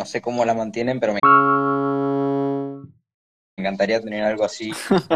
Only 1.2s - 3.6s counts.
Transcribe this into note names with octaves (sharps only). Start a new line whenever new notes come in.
C#3 C#6 E6 F6